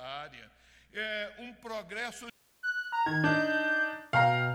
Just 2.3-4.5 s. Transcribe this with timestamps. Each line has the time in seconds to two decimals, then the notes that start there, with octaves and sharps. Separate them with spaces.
2.63 F#6
2.92 A#5
3.06 D#3 G#6
3.24 D4 D#4 G6
4.13 B2 F5 G5 A#5